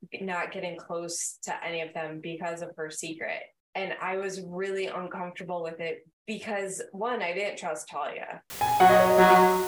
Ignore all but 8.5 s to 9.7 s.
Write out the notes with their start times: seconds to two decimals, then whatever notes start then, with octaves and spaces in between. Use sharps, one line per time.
8.61 G#5
8.80 F#3 F#5
8.89 D#5
8.99 C#5
9.09 D#5
9.18 F#3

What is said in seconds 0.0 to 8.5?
not getting close to any of them because of her secret. And I was really uncomfortable with it because one, I didn't trust Talia.